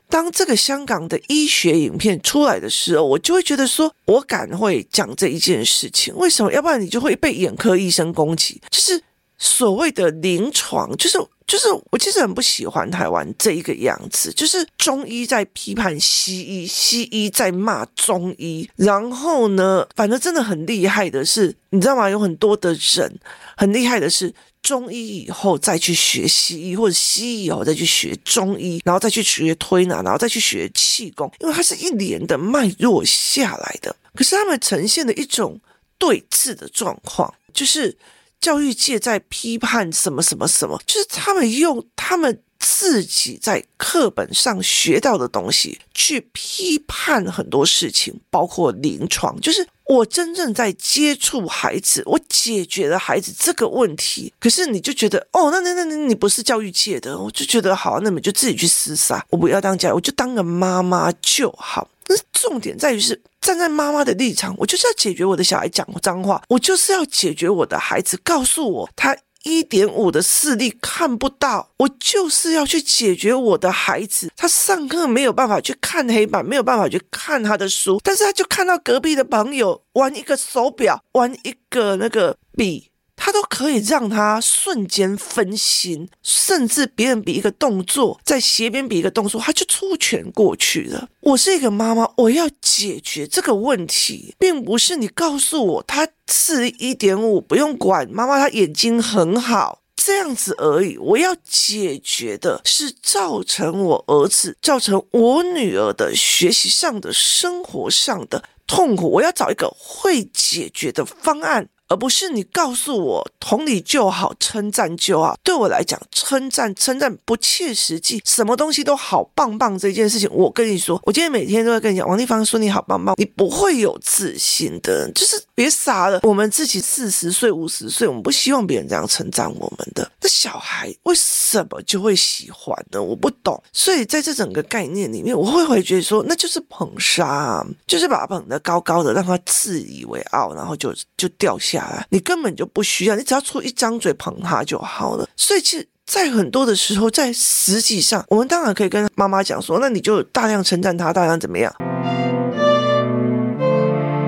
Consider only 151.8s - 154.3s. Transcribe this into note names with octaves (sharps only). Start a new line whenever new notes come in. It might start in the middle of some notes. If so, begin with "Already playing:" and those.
Already playing: C3 F3 B3
F5
B2 A3 D5
D3 F3 A3 C5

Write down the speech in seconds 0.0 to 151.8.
当这个香港的医学影片出来的时候，我就会觉得说，我敢会讲这一件事情。为什么？要不然你就会被眼科医生攻击。就是所谓的临床，就是就是我其实很不喜欢台湾这一个样子，就是中医在批判西医，西医在骂中医。然后呢，反正真的很厉害的是，你知道吗？有很多的人很厉害的是。中医以后再去学西医，或者西医以后再去学中医，然后再去学推拿，然后再去学气功，因为它是一连的脉络下来的。可是他们呈现的一种对峙的状况，就是教育界在批判什么什么什么，就是他们用他们。自己在课本上学到的东西去批判很多事情，包括临床，就是我真正在接触孩子，我解决了孩子这个问题。可是你就觉得，哦，那那那那你不是教育界的，我就觉得好，那么就自己去厮杀，我不要当家，我就当个妈妈就好。那重点在于是站在妈妈的立场，我就是要解决我的小孩讲脏话，我就是要解决我的孩子告诉我他。一点五的视力看不到，我就是要去解决我的孩子。他上课没有办法去看黑板，没有办法去看他的书，但是他就看到隔壁的朋友玩一个手表，玩一个那个笔。他都可以让他瞬间分心，甚至别人比一个动作，在斜边比一个动作，他就出拳过去了。我是一个妈妈，我要解决这个问题，并不是你告诉我他是一点五，不用管。妈妈，他眼睛很好，这样子而已。我要解决的是造成我儿子、造成我女儿的学习上的、生活上的痛苦。我要找一个会解决的方案。而不是你告诉我同理就好，称赞就好。对我来讲，称赞称赞不切实际，什么东西都好棒棒这件事情，我跟你说，我今天每天都在跟你讲，王丽芳说你好棒棒，你不会有自信的，就是别傻了。我们自己四十岁、五十岁，我们不希望别人这样称赞我们的。那小孩为什么就会喜欢呢？我不懂。所以在这整个概念里面，我会会觉得说，那就是捧杀，就是把他捧得高高的，让他自以为傲，然后就就掉下。你根本就不需要，你只要出一张嘴捧他就好了。所以其实。在很多的时候，在实际上，我们当然可以跟妈妈讲说，那你就大量称赞他，大量怎么样？